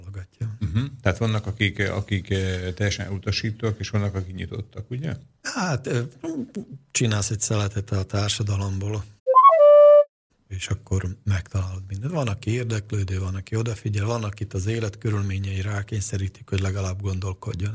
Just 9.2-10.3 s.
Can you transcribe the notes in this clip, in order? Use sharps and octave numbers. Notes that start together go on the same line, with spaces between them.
C5
C6
C#6
E5
D5